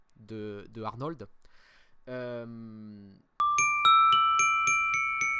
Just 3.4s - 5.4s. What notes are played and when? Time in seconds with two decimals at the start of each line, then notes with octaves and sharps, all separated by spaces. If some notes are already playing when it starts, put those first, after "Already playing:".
Already playing: D6
3.58 D7
3.85 E6
4.13 F#7
4.39 D7
4.67 D7
4.94 C#7
5.21 C#7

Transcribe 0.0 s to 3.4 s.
De, Arnold. Euh,